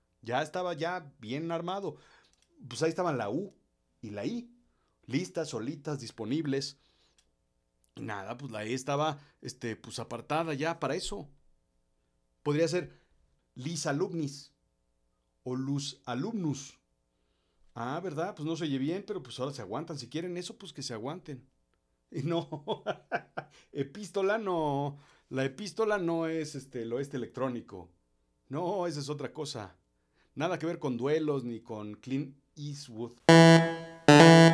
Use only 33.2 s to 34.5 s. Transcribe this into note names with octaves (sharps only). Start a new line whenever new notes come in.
E3
D3
E3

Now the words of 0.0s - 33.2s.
Ya estaba ya bien armado. Pues ahí estaban la U y la I. Listas, solitas, disponibles. Y nada, pues la E estaba este, pues apartada ya para eso. Podría ser lis alumnis o luz alumnus. Ah, ¿verdad? Pues no se oye bien, pero pues ahora se aguantan. Si quieren eso, pues que se aguanten. Y no, epístola no. La epístola no es este, el electrónico. No, esa es otra cosa. Nada que ver con duelos ni con Clint Eastwood.